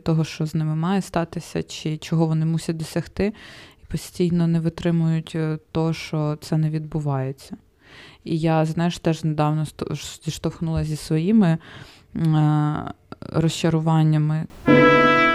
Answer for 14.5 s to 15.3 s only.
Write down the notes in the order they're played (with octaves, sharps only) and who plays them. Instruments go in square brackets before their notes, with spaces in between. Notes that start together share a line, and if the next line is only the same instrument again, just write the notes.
[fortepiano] D3 B3 D#4 [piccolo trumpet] E4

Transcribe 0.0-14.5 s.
того, що з ними має статися, чи чого вони мусять досягти, постійно не витримують е, того, що це не відбувається. І я, знаєш, теж недавно зіштовхнулася зі своїми розчаруваннями.